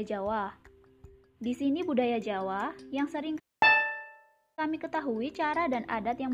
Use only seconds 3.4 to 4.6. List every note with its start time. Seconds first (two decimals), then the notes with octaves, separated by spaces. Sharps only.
3.62 A5